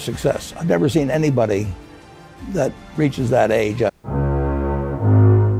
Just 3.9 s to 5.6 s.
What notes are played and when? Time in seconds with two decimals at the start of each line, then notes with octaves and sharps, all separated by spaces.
4.08 C#2
4.99 G#1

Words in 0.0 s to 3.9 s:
success. I've never seen anybody that reaches that age. I